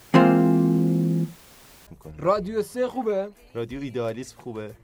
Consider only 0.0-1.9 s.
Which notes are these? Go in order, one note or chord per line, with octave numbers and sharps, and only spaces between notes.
E3 G#3 A#3 C4 F4 C5